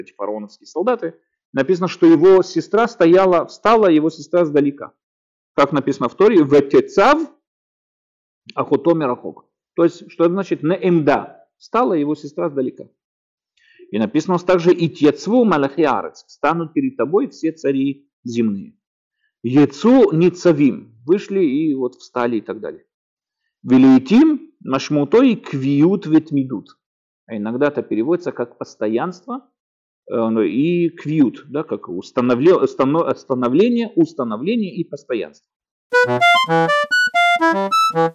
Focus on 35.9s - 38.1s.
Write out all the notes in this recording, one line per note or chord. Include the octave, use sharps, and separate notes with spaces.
B4
B2
F5
C6
E3
D5
F#6
F5
E4
G3
E6
E3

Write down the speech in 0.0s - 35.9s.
эти фараоновские солдаты, написано, что его сестра стояла, встала, его сестра сдалека. Как написано в Торе, в тецав ахуто мерхо. То есть, что это значит? Не эмда. Встала его сестра сдалека. И написано также «И тецву малахиарец» «Станут перед тобой все цари земные». «Яцу ницавим» «Вышли и вот встали» и так далее. «Велиетим» «Машмутой квиют ветмидут». А иногда это переводится как «постоянство» и «квиют», да, как установление, установление, установление и постоянство.